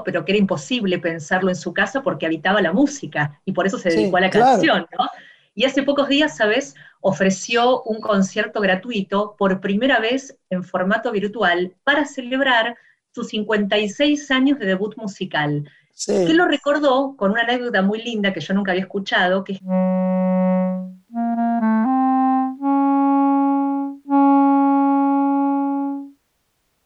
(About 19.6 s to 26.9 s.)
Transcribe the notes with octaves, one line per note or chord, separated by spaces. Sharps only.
F#3
A#3
A#3
A3
C4
C#4
C#4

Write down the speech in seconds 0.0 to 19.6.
Pero que era imposible pensarlo en su casa porque habitaba la música y por eso se dedicó a la canción, ¿no? Y hace pocos días, ¿sabes? Ofreció un concierto gratuito por primera vez en formato virtual para celebrar sus 56 años de debut musical. Que lo recordó con una anécdota muy linda que yo nunca había escuchado, que es